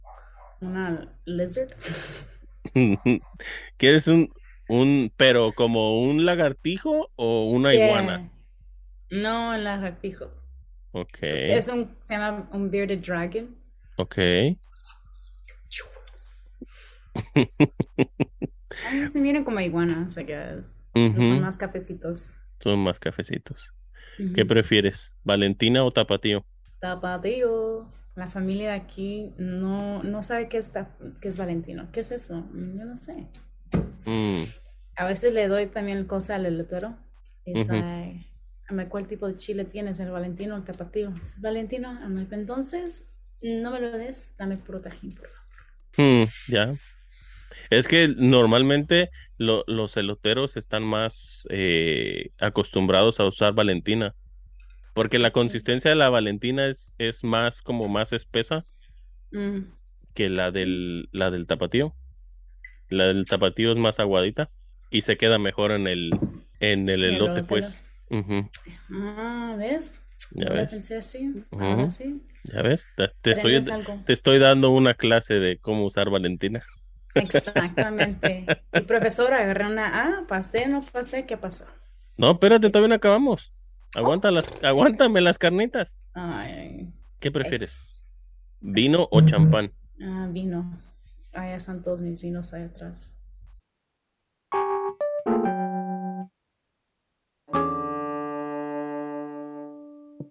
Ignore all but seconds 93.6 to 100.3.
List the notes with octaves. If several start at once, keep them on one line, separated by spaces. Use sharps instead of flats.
G4 G#5 A#5 C#6
D5
A3 A#3 F4 G#4 A4 G5
F#3 G5
E2 D3 C#4 G#4 D6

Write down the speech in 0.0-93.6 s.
una lizard. ¿Quieres un, un, pero como un lagartijo o una iguana? No, el lagartijo. Ok. Es un, se llama un bearded dragon. Ok. Chulos. Ay, se miran como iguanas, I guess. Ujú, Pero Son más cafecitos. Son más cafecitos. Ujú. ¿Qué prefieres? ¿Valentina o tapatío? Tapatío. La familia de aquí no, no sabe qué es, tap- qué es Valentino. ¿Qué es eso? Mm, Yo no sé. Mm, A veces le doy también cosa al elotero. Es like, ¿cuál tipo de chile tienes? ¿El Valentino o el tapatío? Valentino. Like, entonces, no me lo des, dame puro tajín, por favor. Hmm, ya. Es que normalmente lo- los eloteros están más eh, acostumbrados a usar Valentina. Porque la consistencia de la Valentina es, es más como más espesa Mm, que la del, la del tapatío. La del tapatío es más aguadita y se queda mejor en el, en el El elote, pues. Ah, ¿ves? Ya ves. pensé así. Ya ves, te, te estoy, algo. te estoy dando una clase de cómo usar Valentina. Exactamente. Y profesora, agarré una A, pasé, no pasé, ¿qué pasó? No, espérate, todavía no acabamos. Aguanta las, aguántame las carnitas. Ay, ¿Qué prefieres? ¿Vino o champán? ah, vino. Ahí están todos mis vinos ahí atrás.